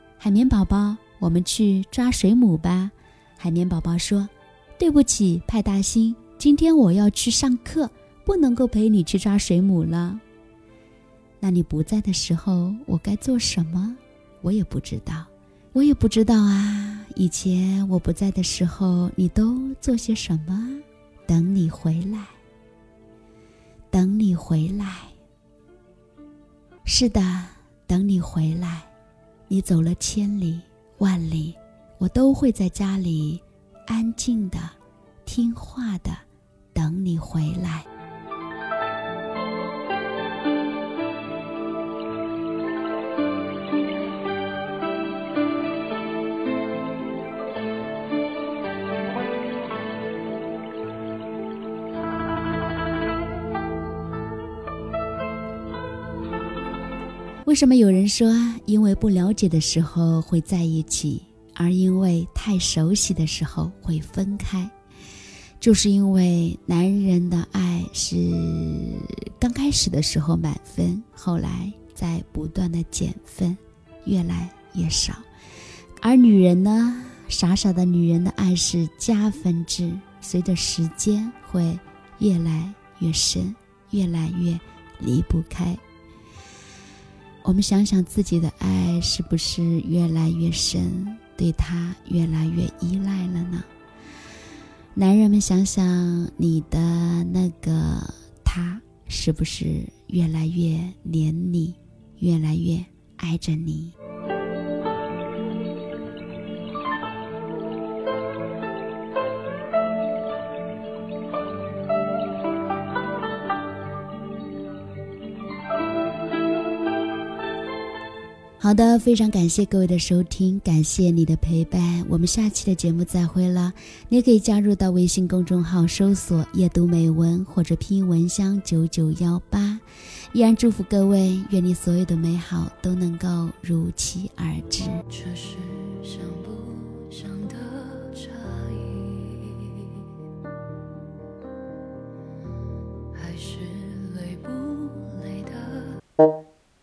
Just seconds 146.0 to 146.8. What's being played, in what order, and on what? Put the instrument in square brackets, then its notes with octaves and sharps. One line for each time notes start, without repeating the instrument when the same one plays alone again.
[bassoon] D#3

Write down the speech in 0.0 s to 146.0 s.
：“海绵宝宝，我们去抓水母吧。”海绵宝宝说：“对不起，派大星，今天我要去上课，不能够陪你去抓水母了。”那你不在的时候，我该做什么？我也不知道，我也不知道啊。以前我不在的时候，你都做些什么？等你回来，等你回来。是的，等你回来。你走了千里万里，我都会在家里安静的、听话的等你回来。为什么有人说，因为不了解的时候会在一起，而因为太熟悉的时候会分开？就是因为男人的爱是刚开始的时候满分，后来在不断的减分，越来越少；而女人呢，傻傻的女人的爱是加分制，随着时间会越来越深，越来越离不开。我们想想自己的爱是不是越来越深，对他越来越依赖了呢？男人们想想你的那个他是不是越来越黏你，越来越爱着你？好的，非常感谢各位的收听，感谢你的陪伴，我们下期的节目再会了。你也可以加入到微信公众号搜索“夜读美文”或者拼音文香九九幺八。依然祝福各位，愿你所有的美好都能够如期而至。